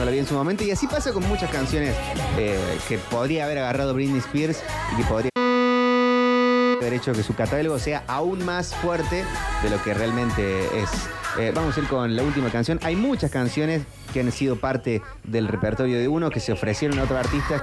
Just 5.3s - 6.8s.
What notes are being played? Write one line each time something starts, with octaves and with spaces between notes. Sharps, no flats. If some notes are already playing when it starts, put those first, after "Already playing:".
B3